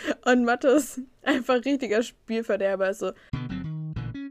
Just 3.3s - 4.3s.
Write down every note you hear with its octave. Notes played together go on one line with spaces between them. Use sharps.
B2 D3 B3
G1 F#3 G3 C4
D#3
A1 A#2 D3 E3
C#4